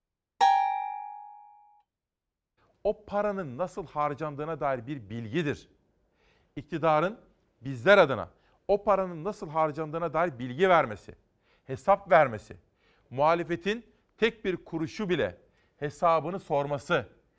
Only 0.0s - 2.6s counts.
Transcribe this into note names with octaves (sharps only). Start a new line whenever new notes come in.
G5 G#5 A#5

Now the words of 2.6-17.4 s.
o paranın nasıl harcandığına dair bir bilgidir. İktidarın bizler adına o paranın nasıl harcandığına dair bilgi vermesi, hesap vermesi, muhalefetin tek bir kuruşu bile hesabını sorması,